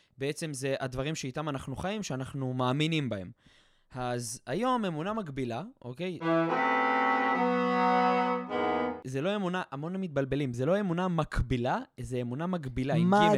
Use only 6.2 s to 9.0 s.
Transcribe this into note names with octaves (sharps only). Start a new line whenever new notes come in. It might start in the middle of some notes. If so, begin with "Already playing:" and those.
E3
C3 A3 C4 C#4 F#4 B4
F#3 B3
E2 G#2 G#3 A#3 B3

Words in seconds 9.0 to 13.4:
זה לא אמונה, המון מתבלבלים, זה לא אמונה מקבילה, זה אמונה מגבילה עם ג'.